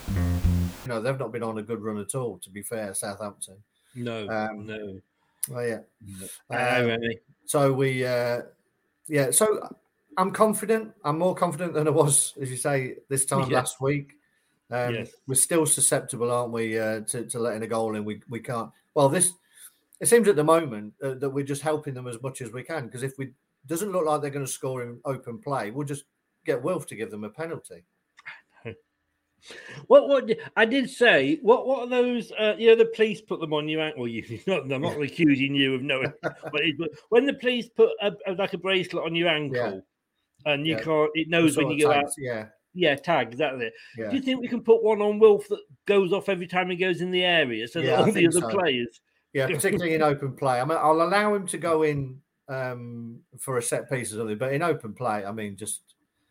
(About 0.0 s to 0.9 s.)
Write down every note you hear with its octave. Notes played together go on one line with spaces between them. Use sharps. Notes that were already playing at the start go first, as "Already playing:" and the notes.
G2
F2
F2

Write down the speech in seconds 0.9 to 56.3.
know, they've not been on a good run at all. To be fair, Southampton. No, Um, no. Oh yeah. I know, Um, so we, uh, yeah. So I'm confident. I'm more confident than I was, as you say, this time Yeah. last week. Um, Yes. We're still susceptible, aren't we, uh, to, to letting a goal in? We we can't. Well, this it seems at the moment uh, that we're just helping them as much as we can because if we doesn't look like they're going to score in open play, we'll just get Wilf to give them a penalty. What? What? I did say. What? What are those? Uh, you know, the police put them on your ankle. You, not, I'm not accusing you of knowing. But, it, but when the police put a, a- like a bracelet on your ankle, and you Yeah. can't, it knows when you go tags, out. yeah. Yeah, tag exactly. Yeah. Do you think we can put one on Wilf that goes off every time he goes in the area, so that I all the other so. players? Yeah, particularly in open play. I mean, I'll allow him to go in um, for a set piece or something, but in open play, I mean, just